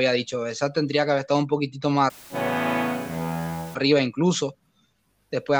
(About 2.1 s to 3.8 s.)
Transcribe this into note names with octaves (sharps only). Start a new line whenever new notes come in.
E2 A2 C#3 F#3 B3 C#4
E2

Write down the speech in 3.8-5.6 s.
arriba incluso. Después